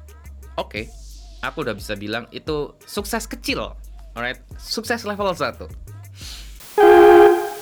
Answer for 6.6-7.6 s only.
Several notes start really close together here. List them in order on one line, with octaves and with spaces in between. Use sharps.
G#4 G5 F4